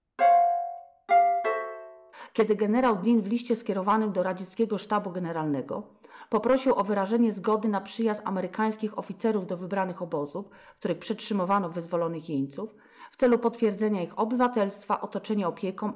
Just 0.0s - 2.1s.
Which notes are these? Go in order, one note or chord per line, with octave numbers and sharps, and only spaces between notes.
C5 C#5 F5 F#5
G4 F5
F#4 A4 C5 E5